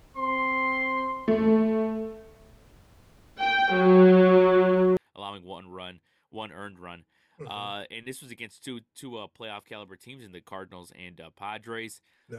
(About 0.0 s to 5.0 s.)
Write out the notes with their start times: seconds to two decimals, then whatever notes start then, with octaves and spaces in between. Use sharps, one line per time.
0.16 C4 C6
1.28 A3
3.40 G5
3.74 F#3